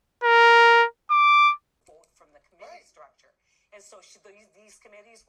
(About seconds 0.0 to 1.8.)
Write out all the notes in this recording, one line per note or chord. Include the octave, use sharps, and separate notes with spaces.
A#4
D6